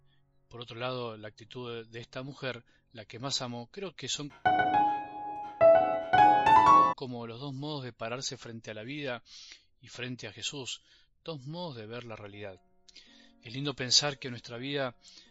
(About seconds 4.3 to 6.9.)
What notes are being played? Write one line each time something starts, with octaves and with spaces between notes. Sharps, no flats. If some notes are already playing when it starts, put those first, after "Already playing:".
F#5
F#5
G#5
E5
F#5
F#5
G#5
A5
B5
C#6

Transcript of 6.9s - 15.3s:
como los dos modos de pararse frente a la vida y frente a Jesús, dos modos de ver la realidad. Es lindo pensar que nuestra vida